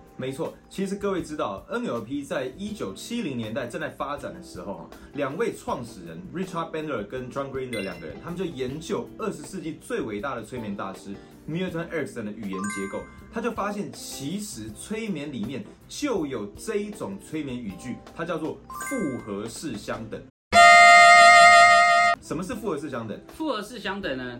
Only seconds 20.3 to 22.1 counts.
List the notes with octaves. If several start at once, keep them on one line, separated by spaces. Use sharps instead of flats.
D#5 F5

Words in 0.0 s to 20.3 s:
没错，其实各位知道，NLP 在一九七零年代正在发展的时候，哈，两位创始人 Richard Bandler 跟 John Grinder 两个人，他们就研究二十世纪最伟大的催眠大师 Milton Erickson 的语言结构，他就发现，其实催眠里面就有这一种催眠语句，它叫做复合式相等。